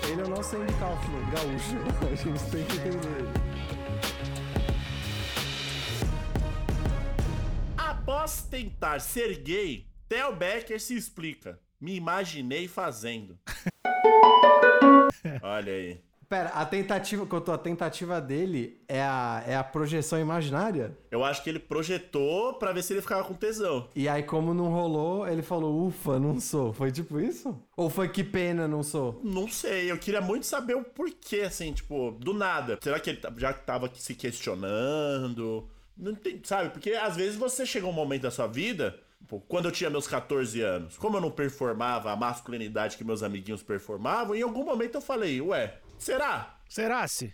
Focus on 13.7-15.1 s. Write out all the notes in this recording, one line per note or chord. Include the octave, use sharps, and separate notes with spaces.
F#5
A4
B5
D5
B4
C#4